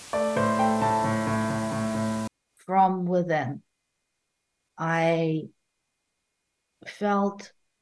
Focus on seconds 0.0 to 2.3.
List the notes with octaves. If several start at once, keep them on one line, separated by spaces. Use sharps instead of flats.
A3 D5
A2 C5
A3 G5
A2 A5
A2
A2
A2
A2
A2